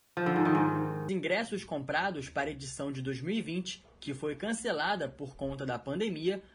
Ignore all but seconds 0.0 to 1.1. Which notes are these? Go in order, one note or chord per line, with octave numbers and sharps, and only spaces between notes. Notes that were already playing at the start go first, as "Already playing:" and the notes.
F3
D3
G#2
D#3
G#2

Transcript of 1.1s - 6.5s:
ingressos comprados para a edição de 2020, que foi cancelada por conta da pandemia,